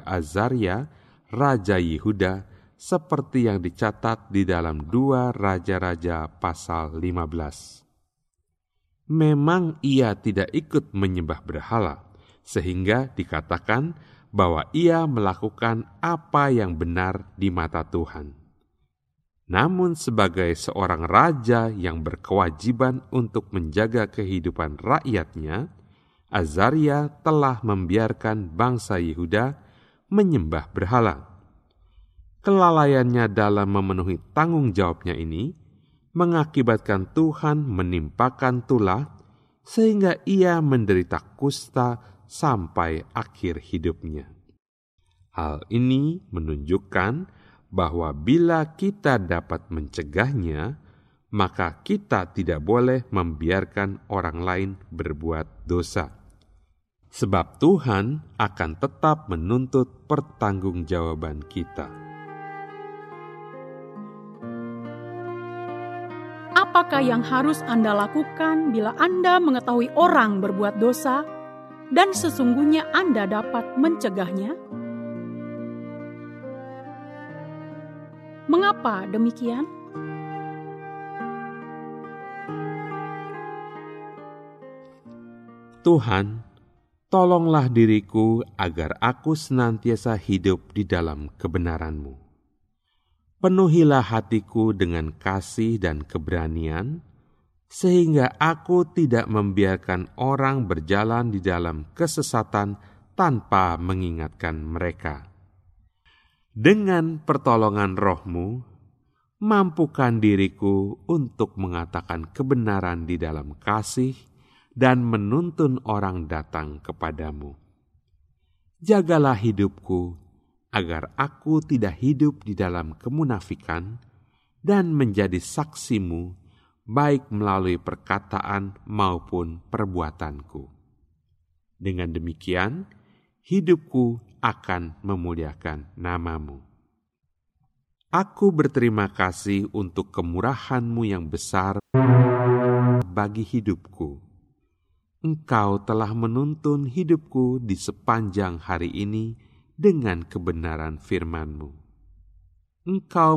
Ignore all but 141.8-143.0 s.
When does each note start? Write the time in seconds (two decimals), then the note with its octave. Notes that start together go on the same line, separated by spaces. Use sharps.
141.94 C3
142.05 B2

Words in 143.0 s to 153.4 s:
bagi hidupku Engkau telah menuntun hidupku di sepanjang hari ini dengan kebenaran firman-Mu. Engkau